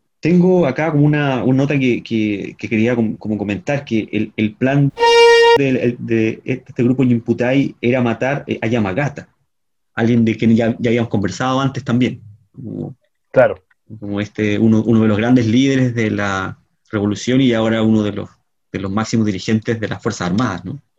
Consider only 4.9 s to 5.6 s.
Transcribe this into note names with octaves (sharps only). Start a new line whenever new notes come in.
A#4